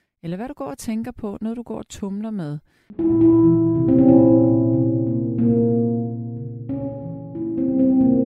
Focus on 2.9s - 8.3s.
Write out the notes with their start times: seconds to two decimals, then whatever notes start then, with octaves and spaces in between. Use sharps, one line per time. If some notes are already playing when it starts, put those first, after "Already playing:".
Already playing: G#3
2.99 E4
3.10 A#2
3.21 E4
3.43 E3
3.75 C3
3.88 C4
3.98 C#4
4.08 A#2 E4
4.42 A#2
4.73 C3
5.07 A#3
5.38 A#2 A#3
5.71 A#2
6.04 A#3
6.37 C#3
6.69 C#3 C#4
7.02 E3
7.35 A#3 E4
7.58 C4
7.68 G3
7.79 C4
8.01 C#3 A#3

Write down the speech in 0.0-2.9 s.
eller hvad du går og tænker på, noget du går og tumler med.